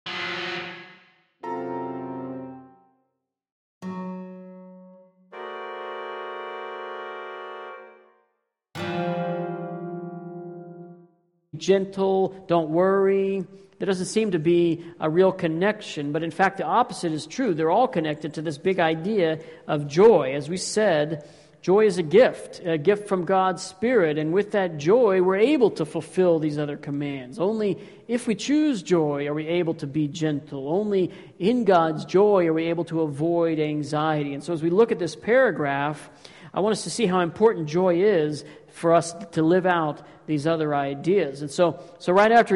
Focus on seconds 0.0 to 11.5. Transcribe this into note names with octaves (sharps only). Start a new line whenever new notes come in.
F3 F#3
F#2 C3 C4 F4 A4 A#5
F#3
A3 F#4 G#4 A#4 C5 D5
E3 F3 G3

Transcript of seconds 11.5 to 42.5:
gentle, don't worry. There doesn't seem to be a real connection, but in fact, the opposite is true. They're all connected to this big idea of joy. As we said, Joy is a gift, a gift from God's Spirit, and with that joy, we're able to fulfill these other commands. Only if we choose joy are we able to be gentle. Only in God's joy are we able to avoid anxiety. And so, as we look at this paragraph, I want us to see how important joy is for us to live out these other ideas. And so, so right after